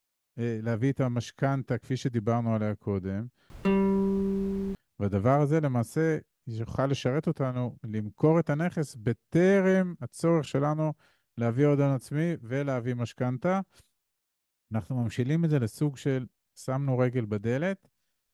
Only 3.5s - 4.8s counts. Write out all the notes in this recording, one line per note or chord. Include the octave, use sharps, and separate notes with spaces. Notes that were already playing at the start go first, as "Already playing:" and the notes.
G3